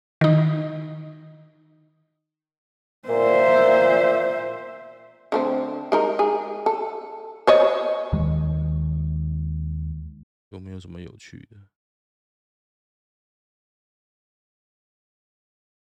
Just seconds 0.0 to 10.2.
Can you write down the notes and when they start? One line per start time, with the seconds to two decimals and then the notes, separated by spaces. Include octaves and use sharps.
0.21 D#3 D#4
3.08 A#2 C5 E5
5.32 D3 A3 C4
5.92 G#3 D#4 A#4
6.19 G#4
6.66 A4
7.47 C5 C#5 D#5
8.13 D#2 D#3 G#3